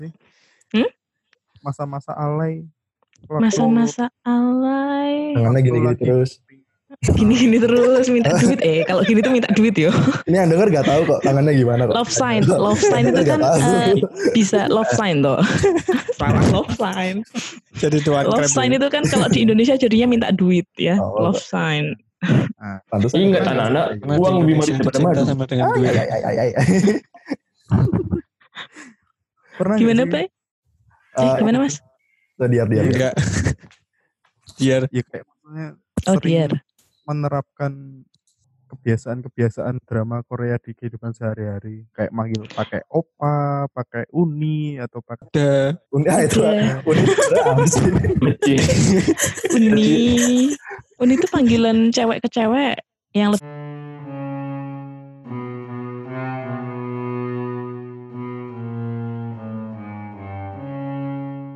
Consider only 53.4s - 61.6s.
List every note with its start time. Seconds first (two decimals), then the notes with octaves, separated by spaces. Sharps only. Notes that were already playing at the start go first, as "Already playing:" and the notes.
Already playing: D3
54.03 C#3
55.26 B2
55.67 B2
56.08 C3
56.48 B2
58.12 B2
58.53 A#2
59.34 A2
59.75 G#2
60.16 G2
60.57 C#3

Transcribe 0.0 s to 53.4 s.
sih? Hmm? Masa-masa alay. Masa-masa alay. tangannya gini-gini lagi- terus Gini-gini terus minta duit. Eh, kalau gini tuh minta duit yo. ini yang denger gak tahu kok tangannya gimana kok Love sign. Love sign itu Nggak kan eh, bisa love sign toh. Salah love sign. Jadi tuan Love sign itu kan kalau di Indonesia jadinya minta duit ya. Oh. Love sign. Pantesan. Ingat anak-anak Karena di uang lebih itu daripada madu sama dengan duit. ay, ay, ay, ay. pernah nggak Gimana? Pak? Eh, Eh, gimana, Mas? Tuh, diar diar. diar. Enggak. Biar Ya kayak maksudnya Oh, dear. Menerapkan kebiasaan-kebiasaan drama Korea di kehidupan sehari-hari kayak manggil pakai opa, pakai uni atau pakai Udah. Uni ah, itu. Uni? Uni. Uni itu panggilan cewek ke cewek. Yang